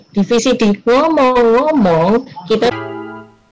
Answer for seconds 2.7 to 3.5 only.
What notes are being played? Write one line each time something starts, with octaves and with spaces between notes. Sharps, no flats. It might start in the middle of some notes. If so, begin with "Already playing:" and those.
A2 E4 G4 G#4 B5 F6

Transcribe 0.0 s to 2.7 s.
di VCD ngomong-ngomong, kita